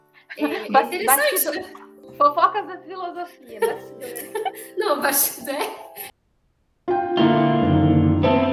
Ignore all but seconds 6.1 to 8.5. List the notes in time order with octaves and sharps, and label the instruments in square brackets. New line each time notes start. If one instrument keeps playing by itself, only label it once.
[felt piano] F4 G5
[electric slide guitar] D3 A#3 F4 [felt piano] E4
[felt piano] F#1 D#3
[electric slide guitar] B3 C4 [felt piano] C5 E5 A5